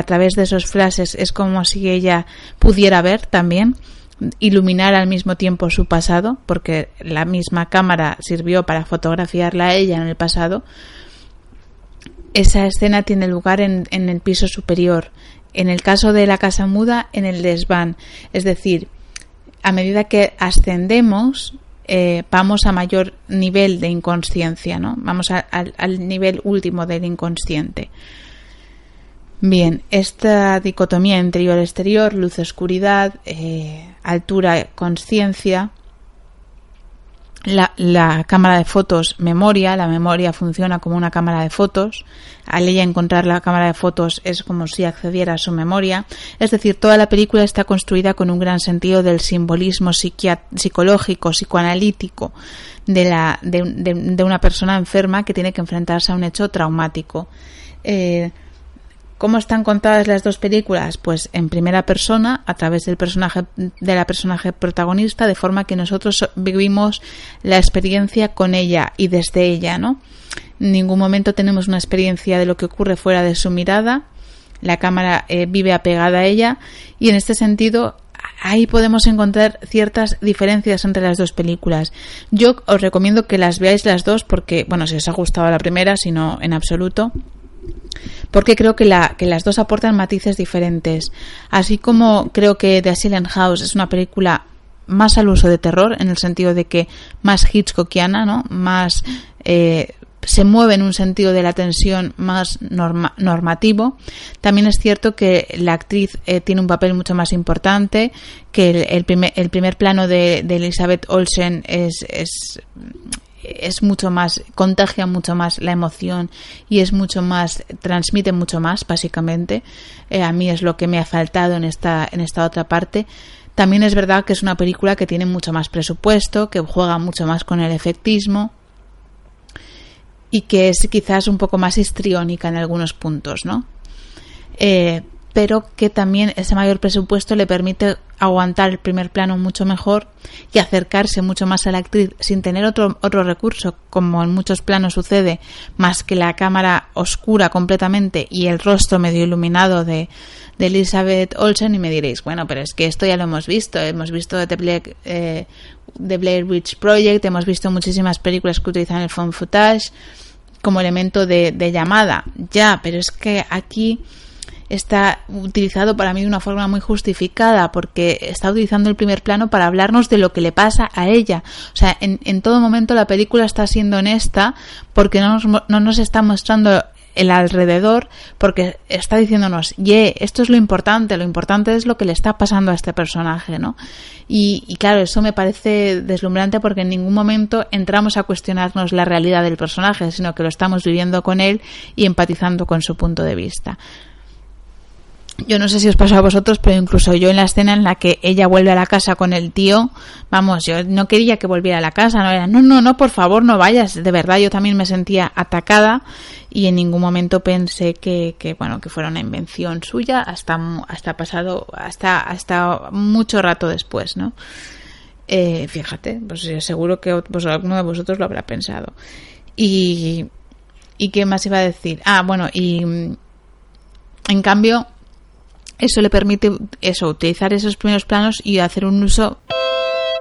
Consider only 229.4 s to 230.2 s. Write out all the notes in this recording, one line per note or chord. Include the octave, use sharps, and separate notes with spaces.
C5 E5